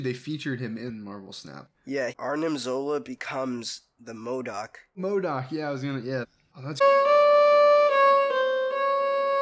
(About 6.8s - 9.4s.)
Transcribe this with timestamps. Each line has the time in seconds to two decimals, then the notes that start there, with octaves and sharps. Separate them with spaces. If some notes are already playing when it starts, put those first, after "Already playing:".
Already playing: C#5
7.07 D5
7.91 C#5
8.33 C5
8.74 C#5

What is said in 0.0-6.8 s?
they featured him in Marvel Snap. Yeah, Arnim Zola becomes the MODOK, MODOK, yeah, I was gonna, yeah. Oh, that's